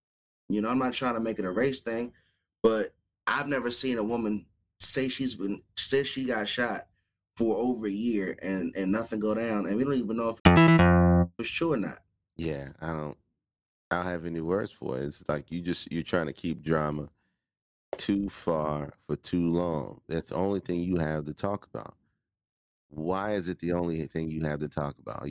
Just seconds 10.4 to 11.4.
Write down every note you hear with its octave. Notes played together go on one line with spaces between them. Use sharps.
F2
E3
E3
F2